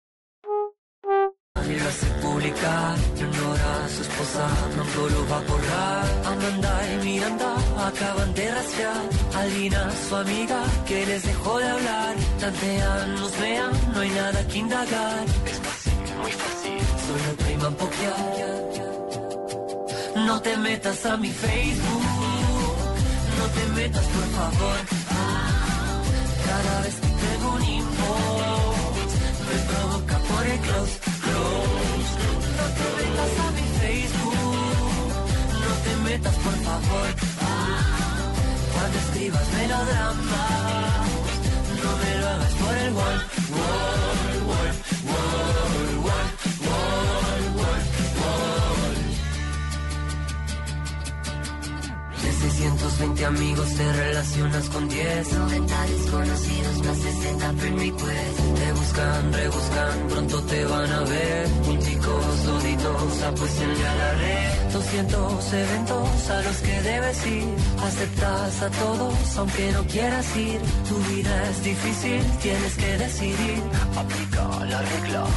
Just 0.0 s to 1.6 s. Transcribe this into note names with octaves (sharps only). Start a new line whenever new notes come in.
G#4
G4